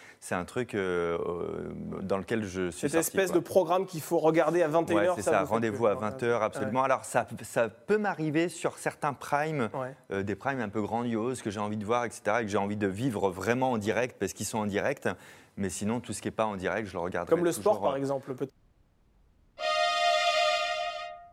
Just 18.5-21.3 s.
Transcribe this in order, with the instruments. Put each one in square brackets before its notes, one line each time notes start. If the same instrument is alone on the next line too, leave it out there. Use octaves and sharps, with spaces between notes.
[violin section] D#5 F5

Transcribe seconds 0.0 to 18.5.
C'est un truc euh, euh, dans lequel je suis. Cette espèce de programme qu'il faut regarder à 21h. c'est ça. Rendez-vous à 20h, absolument. Alors ça, ça peut m'arriver sur certains primes, des primes un peu grandioses que j'ai envie de voir, etc. Et que j'ai envie de vivre vraiment en direct parce qu'ils sont en direct. Mais sinon, tout ce qui n'est pas en direct, je le regarde. Comme le sport, par exemple, peut-être.